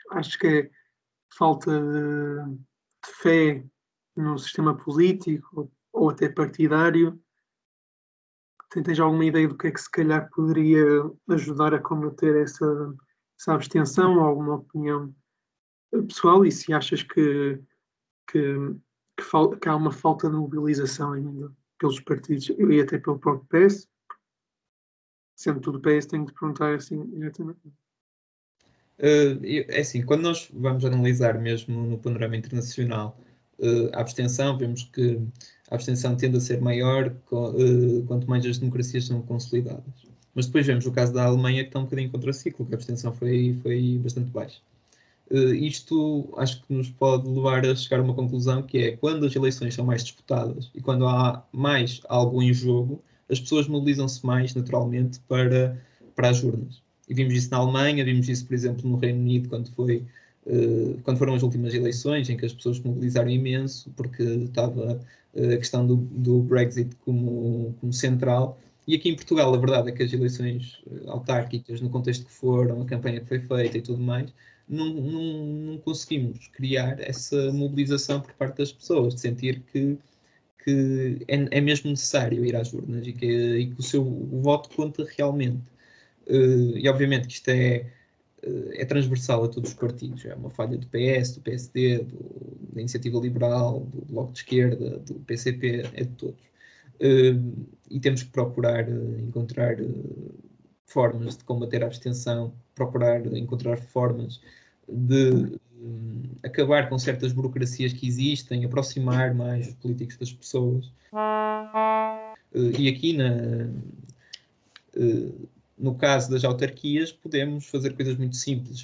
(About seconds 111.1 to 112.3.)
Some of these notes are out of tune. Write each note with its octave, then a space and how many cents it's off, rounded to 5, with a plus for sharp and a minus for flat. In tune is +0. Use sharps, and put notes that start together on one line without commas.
A3 -40
A3 -5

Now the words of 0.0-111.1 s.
Acho que é falta de, de fé no sistema político ou, ou até partidário? Tens alguma ideia do que é que se calhar poderia ajudar a combater essa, essa abstenção alguma opinião pessoal e se achas que, que, que, fal, que há uma falta de mobilização ainda pelos partidos e até pelo próprio PS? Sendo tudo PS, tenho de perguntar assim diretamente. Uh, é assim, quando nós vamos analisar mesmo no panorama internacional a abstenção, vemos que a abstenção tende a ser maior uh, quanto mais as democracias são consolidadas. Mas depois vemos o caso da Alemanha que está um bocadinho contra ciclo, que a abstenção foi, foi bastante baixa. Uh, isto acho que nos pode levar a chegar a uma conclusão que é quando as eleições são mais disputadas e quando há mais algo em jogo, as pessoas mobilizam-se mais naturalmente para, para as urnas. E vimos isso na Alemanha, vimos isso, por exemplo, no Reino Unido, quando foi quando foram as últimas eleições, em que as pessoas mobilizaram imenso, porque estava a questão do, do Brexit como, como, central. E aqui em Portugal, a verdade é que as eleições eh, autárquicas, no contexto que foram, a campanha que foi feita e tudo mais, não, não, não conseguimos criar essa mobilização por parte das pessoas, de sentir que, que é, é mesmo necessário ir às urnas e que, e que o seu o voto conta realmente. E obviamente que isto é é transversal a todos os partidos. É uma falha do PS, do PSD, do, da Iniciativa Liberal, do Bloco de Esquerda, do PCP, é de todos. Uh, e temos que procurar uh, encontrar uh, formas de combater a abstenção, procurar encontrar formas de acabar com certas burocracias que existem, aproximar mais os políticos das pessoas.